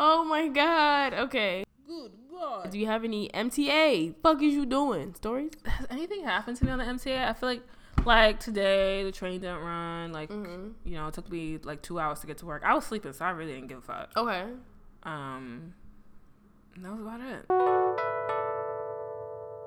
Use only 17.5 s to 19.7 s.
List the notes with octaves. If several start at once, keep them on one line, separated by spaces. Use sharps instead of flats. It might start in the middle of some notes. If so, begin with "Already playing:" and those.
Already playing: F#4
B4
A4 D5
B4 E5
A4 D5